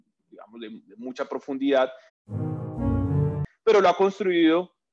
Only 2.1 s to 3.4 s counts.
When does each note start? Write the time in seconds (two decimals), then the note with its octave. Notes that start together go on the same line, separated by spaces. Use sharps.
2.30 G#2 B2 D#3
2.77 F#1 B1 A2 A#3 C#4
3.05 F#2 A#2 D3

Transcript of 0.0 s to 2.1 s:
digamos, de, mucha profundidad,